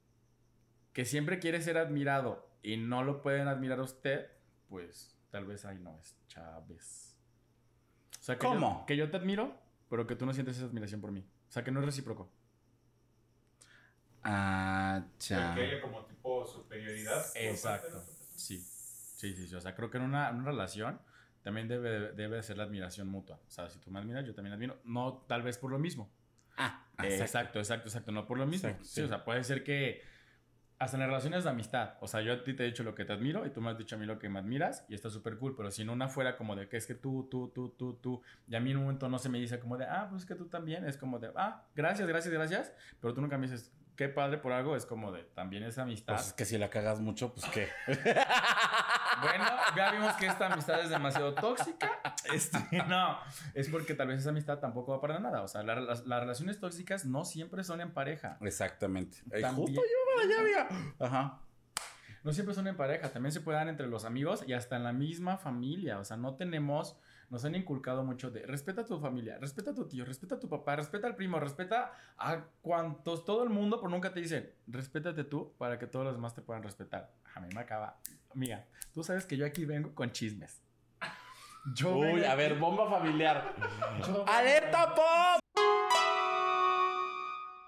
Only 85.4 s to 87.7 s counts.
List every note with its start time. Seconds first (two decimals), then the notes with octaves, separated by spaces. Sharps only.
85.57 F#4 G#4 C6
85.90 E5 B5 D6 D#6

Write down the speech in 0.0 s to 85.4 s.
que siempre quiere ser admirado y no lo pueden admirar a usted, pues tal vez ahí no es Chávez. O sea, que ¿Cómo? Yo, que yo te admiro, pero que tú no sientes esa admiración por mí. O sea, que no es recíproco. Ah, cha. Que haya como tipo superioridad. Exacto. Sí. Sí, sí, sí. O sea, creo que en una, en una relación también debe, debe ser la admiración mutua. O sea, si tú me admiras, yo también admiro. No tal vez por lo mismo. Ah, exacto, exacto, exacto, exacto. No por lo mismo. Exacto, sí. sí, o sea, puede ser que hasta en las relaciones de amistad. O sea, yo a ti te he dicho lo que te admiro y tú me has dicho a mí lo que me admiras y está súper cool. Pero si en una fuera como de que es que tú, tú, tú, tú, tú, y a mí en un momento no se me dice como de, ah, pues es que tú también. Es como de, ah, gracias, gracias, gracias. Pero tú nunca me dices, qué padre por algo. Es como de, también es amistad. Pues es que si la cagas mucho, pues qué. Bueno, ya vimos que esta amistad es demasiado tóxica. Este, no, es porque tal vez esa amistad tampoco va para nada. O sea, la, las, las, relaciones tóxicas no siempre son en pareja. Exactamente. También, justo yo para allá, mira. Ajá. No siempre son en pareja, también se puede dar entre los amigos y hasta en la misma familia. O sea, no tenemos, nos han inculcado mucho de respeta a tu familia, respeta a tu tío, respeta a tu papá, respeta al primo, respeta a cuantos, todo el mundo, pero nunca te dicen, respétate tú para que todos los demás te puedan respetar. A mí me acaba. Amiga, tú sabes que yo aquí vengo con chismes. Yo Uy, a ver, bomba familiar. ¡Alerta pop!